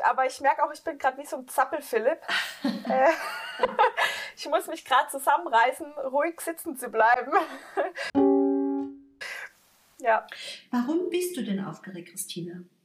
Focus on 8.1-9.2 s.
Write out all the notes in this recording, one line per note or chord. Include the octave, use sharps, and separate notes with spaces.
C#4 G4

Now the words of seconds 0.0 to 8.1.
Aber ich merke auch, ich bin gerade wie so ein Zappel-Philipp. Äh, ich muss mich gerade zusammenreißen, ruhig sitzen zu bleiben.